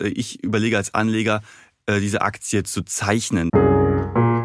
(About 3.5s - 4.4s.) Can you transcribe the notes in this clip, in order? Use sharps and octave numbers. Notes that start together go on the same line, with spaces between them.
C2 F#2 G#4
A#2